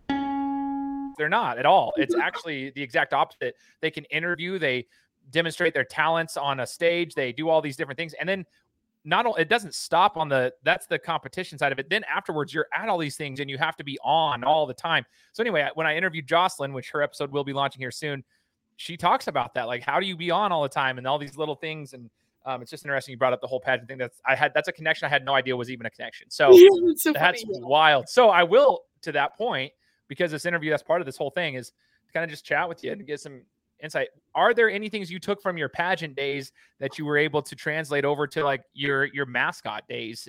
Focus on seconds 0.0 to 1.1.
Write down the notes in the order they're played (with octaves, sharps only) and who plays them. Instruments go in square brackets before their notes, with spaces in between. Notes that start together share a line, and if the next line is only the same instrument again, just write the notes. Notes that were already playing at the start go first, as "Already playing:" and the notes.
[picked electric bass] C#4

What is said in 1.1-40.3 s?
They're not at all. It's actually the exact opposite. They can interview. They demonstrate their talents on a stage. They do all these different things, and then not only it doesn't stop on the that's the competition side of it. Then afterwards, you're at all these things and you have to be on all the time. So anyway, when I interviewed Jocelyn, which her episode will be launching here soon, she talks about that. Like, how do you be on all the time and all these little things? And um, it's just interesting you brought up the whole pageant thing. That's I had that's a connection I had no idea was even a connection. So Yeah, that's so that's funny. wild. So I will to that point because this interview that's part of this whole thing is to kind of just chat with you and get some insight. Are there any things you took from your pageant days that you were able to translate over to like your your mascot days?